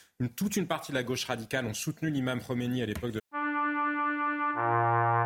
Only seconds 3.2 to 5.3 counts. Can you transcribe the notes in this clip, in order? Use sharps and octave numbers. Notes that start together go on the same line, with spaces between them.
D4
A#2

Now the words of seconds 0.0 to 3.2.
Une, toute une partie de la gauche radicale ont soutenu l'imam Khomeini à l'époque de